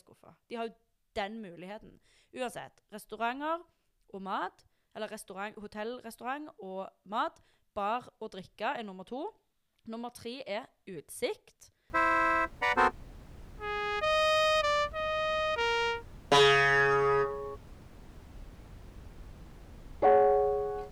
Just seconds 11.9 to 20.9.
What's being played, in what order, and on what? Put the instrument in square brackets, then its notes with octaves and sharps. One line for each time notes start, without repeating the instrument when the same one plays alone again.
[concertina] E4 C5 E5
B4 D5 F#5 A#5 B5
B3 C4 F#4 A4 A#4 C5
[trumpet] G#4
D#5
D5
D#5
A#4
[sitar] C#3
[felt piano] G#4 C#5 F#5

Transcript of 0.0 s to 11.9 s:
skuffa. De har jo den muligheten. Uansett. Restauranter og mat, eller restaurant, hotellrestaurant og mat, bar og drikke er nummer to. Nummer tre er utsikt.